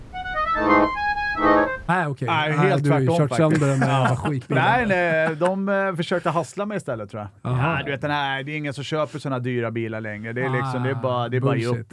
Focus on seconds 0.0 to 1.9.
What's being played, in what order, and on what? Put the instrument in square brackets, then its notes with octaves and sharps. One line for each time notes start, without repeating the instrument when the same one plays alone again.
[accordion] F#5
F#5
D#5
E5
G#2 E3 A3 D#4 A5
C6
C6
G#5
G#5
G#2 E3 A3 D#4 E5
D#5
C#5
C5